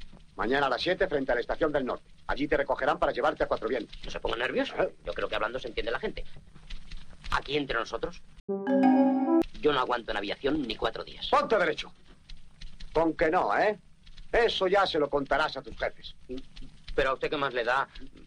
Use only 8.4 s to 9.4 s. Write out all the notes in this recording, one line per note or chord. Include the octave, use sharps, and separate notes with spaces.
G3
C4 C#5
C4 D#4 F#5 G5
C#4
E4